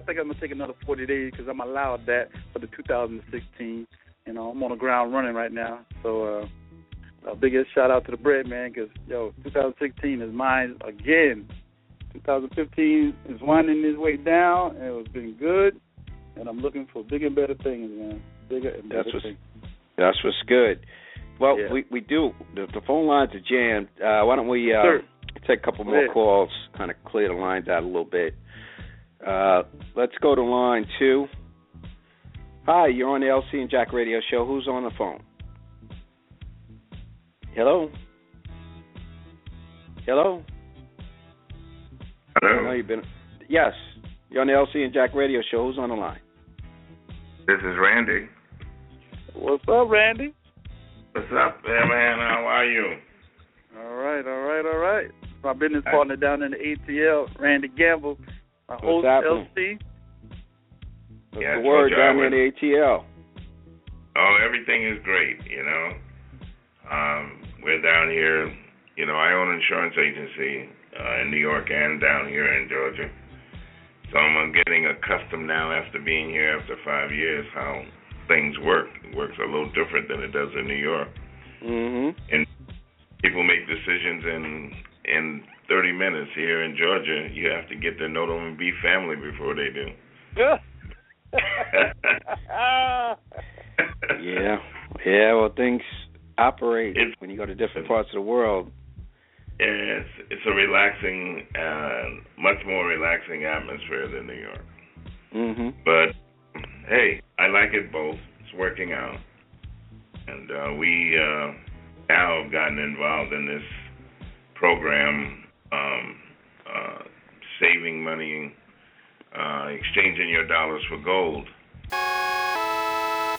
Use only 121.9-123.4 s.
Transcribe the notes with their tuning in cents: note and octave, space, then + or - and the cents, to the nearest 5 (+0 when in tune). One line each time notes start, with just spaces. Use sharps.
F#4 +0 C#5 -35 G#5 +0
E4 +0 A4 -20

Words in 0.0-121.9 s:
I think I'm gonna take another 40 days because I'm allowed that for the 2016. You know, I'm on the ground running right now. So, uh, a biggest shout out to the bread man because yo, 2016 is mine again. 2015 is winding its way down, and it's been good. And I'm looking for bigger and better things, man. Bigger and better That's what's things. that's what's good. Well, Yeah. we we do the, the phone lines are jammed. Uh, why don't we uh, Sure. take a couple more ahead. calls, kind of clear the lines out a little bit. Uh, let's go to line two. Hi, you're on the LC and Jack Radio Show. Who's on the phone? Hello. Hello. I know Hello, you've been. Yes, you're on the LC and Jack Radio Show. Who's on the line? this is Randy. What's up, Randy? What's up there, man? How are you? All right, all right, all right. My business partner down in the ATL, Randy Gamble. My What's host, happening? LC. What's Yes, the word down I there in the ATL? Oh, everything is great, you know. Um, we're down here, you know, I own an insurance agency uh, in New York and down here in Georgia. So I'm getting accustomed now after being here after five years how things work. It works a little different than it does in New York. Mm-hmm. And people make decisions in in 30 minutes here in Georgia. You have to get to know them and be family before they do. Yeah, yeah. Well, things operate when you go to different parts of the world. Yeah, it's it's a relaxing, uh, much more relaxing atmosphere than New York. Mm-hmm. But hey, I like it both. It's working out, and uh, we uh, now have gotten involved in this program, um, uh, saving money, uh, exchanging your dollars for gold,